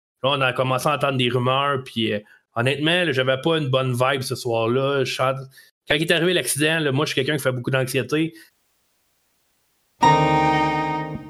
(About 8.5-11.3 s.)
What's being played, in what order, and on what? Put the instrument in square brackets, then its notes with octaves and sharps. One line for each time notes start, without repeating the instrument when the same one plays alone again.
[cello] D2 G5 [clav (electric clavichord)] D3 D#3 C4 [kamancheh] D#4 [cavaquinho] A#5